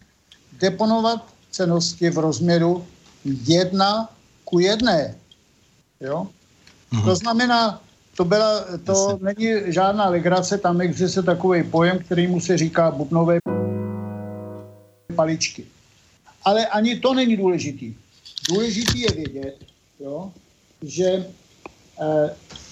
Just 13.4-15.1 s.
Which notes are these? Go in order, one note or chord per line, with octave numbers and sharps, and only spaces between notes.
G#2 F#3 B4